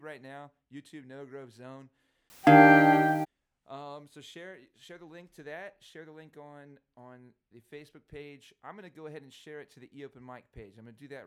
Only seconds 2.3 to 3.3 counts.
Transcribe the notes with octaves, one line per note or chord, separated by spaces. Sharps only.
D#3 D4 G4 F5